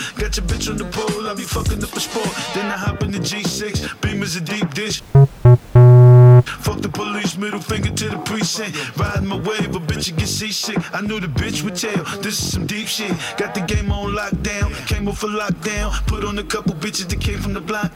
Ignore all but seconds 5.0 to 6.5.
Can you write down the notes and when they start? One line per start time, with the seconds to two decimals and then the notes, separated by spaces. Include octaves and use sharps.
5.15 C#3
5.45 B2
5.75 B2